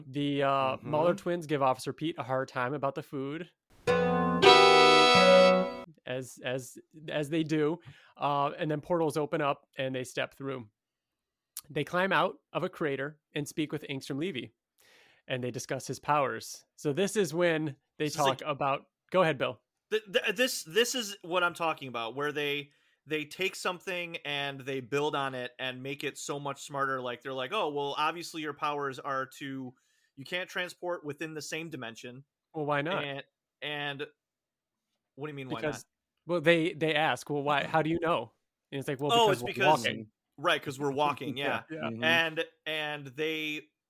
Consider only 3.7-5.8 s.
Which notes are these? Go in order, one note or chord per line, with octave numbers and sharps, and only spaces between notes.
F2 B3
D#3 B3 F#4 G4 E5
F#3 C#4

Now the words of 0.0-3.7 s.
The uh, mm-hmm. Mauler twins give Officer Pete a hard time about the food,